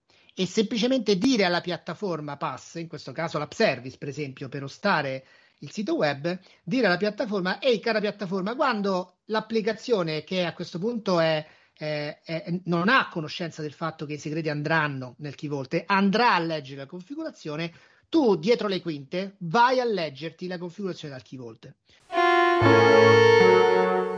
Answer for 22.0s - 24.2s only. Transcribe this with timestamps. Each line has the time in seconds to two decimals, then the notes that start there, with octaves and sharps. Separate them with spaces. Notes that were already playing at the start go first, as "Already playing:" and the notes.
22.12 F4 F#4
22.61 A2 C#4 A4 A#4
23.40 F#3